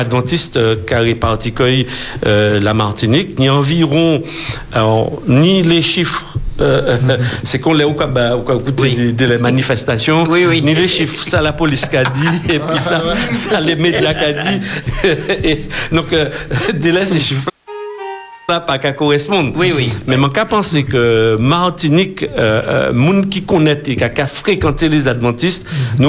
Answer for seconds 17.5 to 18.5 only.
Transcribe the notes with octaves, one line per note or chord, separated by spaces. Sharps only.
G#4 A#5
A#5
B5
G4 A#5
A#5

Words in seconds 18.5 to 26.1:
là pas qu'à correspondre. Oui oui. Mais mon cas penser que Martinique euh, euh, monde qui connaît et qui a qu'à fréquenter les adventistes nous